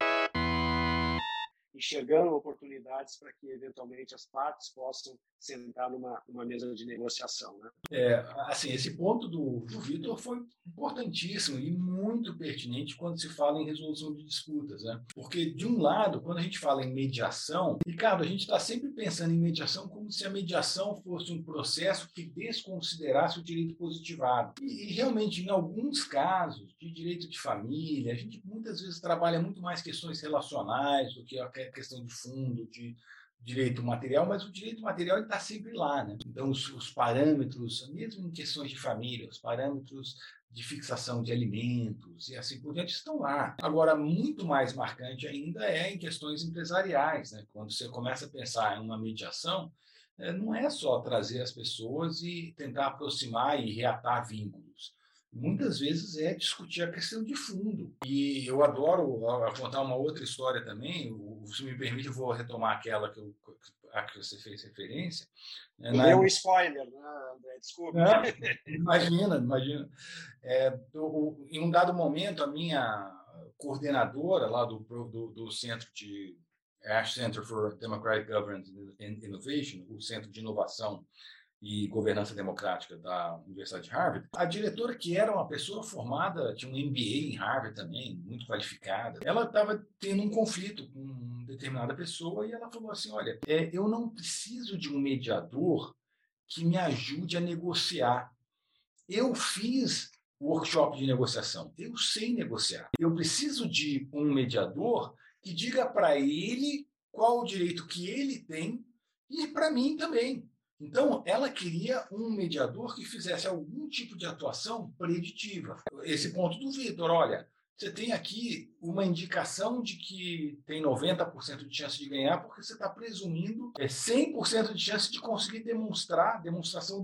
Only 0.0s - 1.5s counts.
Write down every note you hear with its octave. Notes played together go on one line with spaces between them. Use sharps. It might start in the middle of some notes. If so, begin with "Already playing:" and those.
E4 G#4 B4 C#5 D#5 E5
E2 B3 C6
A5 A#5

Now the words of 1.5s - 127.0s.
enxergando oportunidades para que eventualmente as partes possam sentar numa, numa mesa de negociação. Né? É, assim, esse ponto do, do Vitor foi importantíssimo e muito pertinente quando se fala em resolução de disputas. Né? Porque, de um lado, quando a gente fala em mediação, Ricardo, a gente está sempre pensando em mediação como se a mediação fosse um processo que desconsiderasse o direito positivado. E, e realmente, em alguns casos de direito de família, a gente muitas vezes trabalha muito mais questões relacionais do que a questão de fundo, de direito material, mas o direito material está sempre lá. Né? Então, os, os, parâmetros, mesmo em questões de família, os parâmetros de fixação de alimentos e assim por diante estão lá. Agora, muito mais marcante ainda é em questões empresariais. Né? Quando você começa a pensar em uma mediação, é, não é só trazer as pessoas e tentar aproximar e reatar vínculos muitas vezes é discutir a questão de fundo. E eu adoro contar uma outra história também, se me permite, eu vou retomar aquela que, eu, a que você fez referência. Né, na... Deu um spoiler, né, André? Desculpa. É, imagina, imagina. É, do, em um dado momento, a minha coordenadora lá do, do, do centro de Ash Center for Democratic Governance and Innovation, o Centro de Inovação e Governança Democrática da Universidade de Harvard, a diretora, que era uma pessoa formada, tinha um MBA em Harvard também, muito qualificada, ela estava tendo um conflito com determinada pessoa e ela falou assim: Olha, é, eu não preciso de um mediador que me ajude a negociar. Eu fiz workshop de negociação, eu sei negociar. Eu preciso de um mediador que diga para ele qual o direito que ele tem e para mim também. Então, ela queria um mediador que fizesse algum tipo de atuação preditiva. Esse ponto do Vitor, olha, você tem aqui uma indicação de que tem 90% de chance de ganhar, porque você está presumindo é 100% de chance de conseguir demonstrar, demonstração